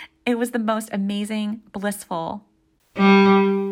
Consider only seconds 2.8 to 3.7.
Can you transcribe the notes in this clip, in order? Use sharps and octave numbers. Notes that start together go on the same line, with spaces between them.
G3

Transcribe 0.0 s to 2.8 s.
it was the most amazing, blissful,